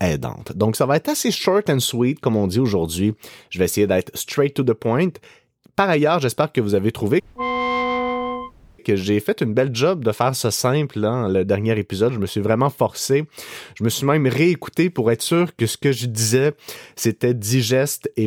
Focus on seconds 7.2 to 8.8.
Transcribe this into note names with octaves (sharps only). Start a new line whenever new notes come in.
B3 C6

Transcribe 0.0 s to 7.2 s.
aidantes. Donc, ça va être assez short and sweet, comme on dit aujourd'hui. Je vais essayer d'être straight to the point par ailleurs, j'espère que vous avez trouvé